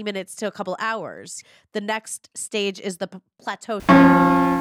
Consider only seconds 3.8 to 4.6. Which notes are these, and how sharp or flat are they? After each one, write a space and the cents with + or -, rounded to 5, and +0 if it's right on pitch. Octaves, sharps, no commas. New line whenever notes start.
F3 +0 C#4 -35